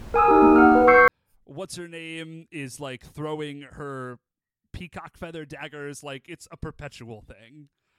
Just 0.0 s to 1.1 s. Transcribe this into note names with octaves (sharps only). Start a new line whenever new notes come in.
A#4 G#5 D#6 E6
D#4 G4
A#3
F#5 F6
B4
C#6 E6 G6 C7 C#7